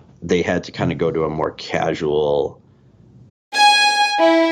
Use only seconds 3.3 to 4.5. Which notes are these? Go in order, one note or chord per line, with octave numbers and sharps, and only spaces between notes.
G#5
E4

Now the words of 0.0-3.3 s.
they had to kind of go to a more casual.